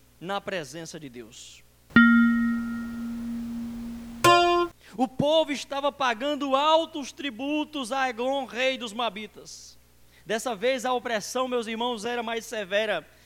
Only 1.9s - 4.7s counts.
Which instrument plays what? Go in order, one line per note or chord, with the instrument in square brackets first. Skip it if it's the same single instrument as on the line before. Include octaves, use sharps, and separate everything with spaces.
[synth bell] A#3
[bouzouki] F4